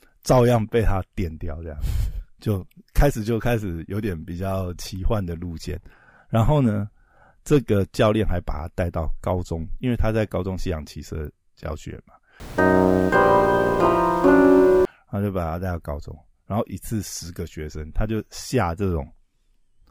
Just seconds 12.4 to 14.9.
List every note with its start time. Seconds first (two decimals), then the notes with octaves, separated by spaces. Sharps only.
12.58 F#2 D#4
13.12 A#1 G3 B3 C5
13.80 F3 E4 A#5
14.24 F#3 C#4 D4